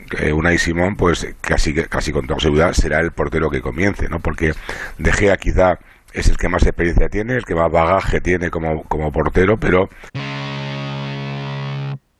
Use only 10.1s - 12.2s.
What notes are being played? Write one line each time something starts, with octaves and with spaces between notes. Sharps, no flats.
C#3 G#3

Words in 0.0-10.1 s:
eh, Unai Simón, pues casi, casi con toda seguridad será el portero que comience, ¿no? Porque De Gea quizá es el que más experiencia tiene, el que más bagaje tiene como, como portero, pero